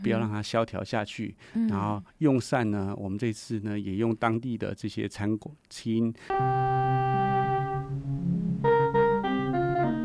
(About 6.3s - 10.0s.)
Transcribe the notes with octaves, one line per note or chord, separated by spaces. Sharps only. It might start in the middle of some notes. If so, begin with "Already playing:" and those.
Already playing: G4
C3
C3
C3
C3
C3
G3
C3
C#3
C#3
C#3
C#3
C#3
F3
G#3
C#3
C#3 A#4
C#3
G3 A#4
G3
C4 G4
C#3
C#3 F4
C#3
F4
A#3 D#4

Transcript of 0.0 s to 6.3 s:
不要让它萧条下去。嗯。然后用膳呢，我们这次呢也用当地的这些餐馆、请